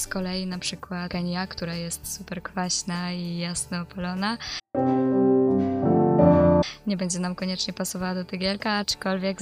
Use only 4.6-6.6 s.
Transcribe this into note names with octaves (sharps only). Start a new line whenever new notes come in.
C3 C4
G3
G2
D3 F3 A3
F2 D4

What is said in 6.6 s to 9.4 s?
nie będzie nam koniecznie pasowała do tygielka, aczkolwiek